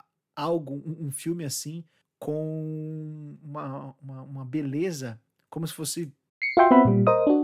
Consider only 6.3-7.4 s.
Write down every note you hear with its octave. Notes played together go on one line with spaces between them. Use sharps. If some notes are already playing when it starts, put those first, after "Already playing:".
C7 C#7
F4 F#4 E5 G5 C6
B3 C4 B4 E5 F#5 B5
A#2 G3
A#4 C5 D#5 D#6
D4 F#4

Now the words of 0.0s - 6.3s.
algo, um, filme assim, com uma, uma, uma, beleza, como se fosse